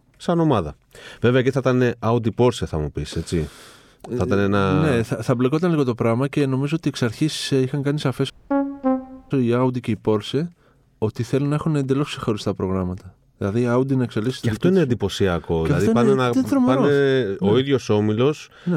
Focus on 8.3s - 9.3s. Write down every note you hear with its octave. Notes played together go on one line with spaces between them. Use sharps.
C#4
C4